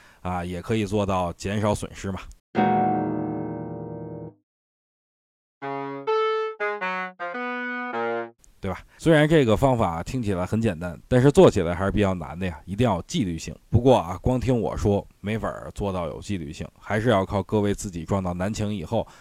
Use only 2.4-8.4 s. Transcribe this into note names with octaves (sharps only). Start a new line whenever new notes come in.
E2 A#2 D#3 G#3 D#4 F#4
C#3
A4
G#3
F#3
F3
B3
A#2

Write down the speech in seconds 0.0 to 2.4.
啊，也可以做到减少损失嘛。